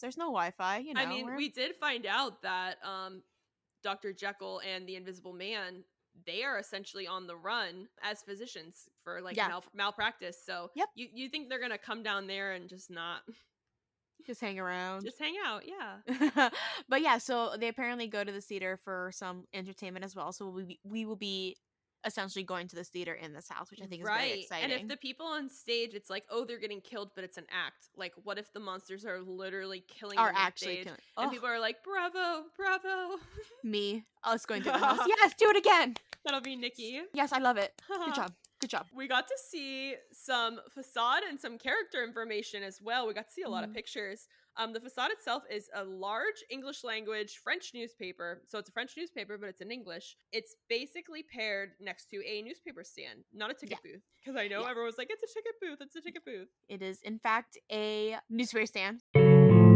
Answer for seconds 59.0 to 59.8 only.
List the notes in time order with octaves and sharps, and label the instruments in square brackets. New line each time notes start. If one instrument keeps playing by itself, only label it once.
[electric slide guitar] C#3 F#3 A4
A2 F3